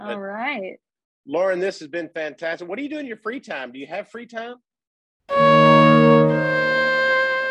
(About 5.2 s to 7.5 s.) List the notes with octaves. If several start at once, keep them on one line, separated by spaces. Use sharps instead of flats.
D#3 A#3 C#5
C5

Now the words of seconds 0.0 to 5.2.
All but, right. Lauren, this has been fantastic. What do you do in your free time? Do you have free time?